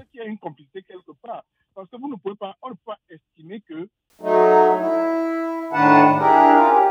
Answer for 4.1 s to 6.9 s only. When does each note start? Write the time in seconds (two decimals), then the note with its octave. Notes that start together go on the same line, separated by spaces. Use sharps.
4.21 F#3 A3 D#4
4.79 E4
5.73 A2 D#3 D4 B4 F#5 A5
6.18 D4 E4 G4 G#4 A#4
6.53 C#4 F4 A#4
6.72 G4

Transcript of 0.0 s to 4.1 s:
C'est qu'il y a une complicité quelque part. Parce que vous ne pouvez pas, on ne peut pas estimer que